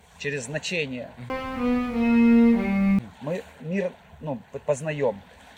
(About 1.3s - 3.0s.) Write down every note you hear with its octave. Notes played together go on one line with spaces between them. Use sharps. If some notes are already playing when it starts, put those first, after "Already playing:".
Already playing: C4
B3
A#3
G3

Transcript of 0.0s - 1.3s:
через значение.